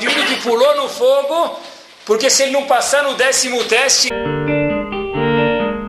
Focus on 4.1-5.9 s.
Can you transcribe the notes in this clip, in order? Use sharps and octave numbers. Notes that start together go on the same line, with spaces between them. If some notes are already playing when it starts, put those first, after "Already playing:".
Already playing: G3 A#3
D3
D4
G#3
G4
D3 A#3
D4
G#3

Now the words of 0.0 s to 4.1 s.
indivíduo que pulou no fogo, porque se ele não passar no décimo teste,